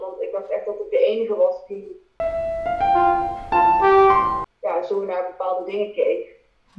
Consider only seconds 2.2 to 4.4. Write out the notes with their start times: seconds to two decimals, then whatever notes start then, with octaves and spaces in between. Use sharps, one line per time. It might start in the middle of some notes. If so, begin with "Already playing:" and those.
Already playing: E5
2.66 F5
2.80 G5
2.94 F4
3.52 F4 A5
3.82 G4
4.10 C6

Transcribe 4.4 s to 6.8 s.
ja, zo naar bepaalde dingen keek.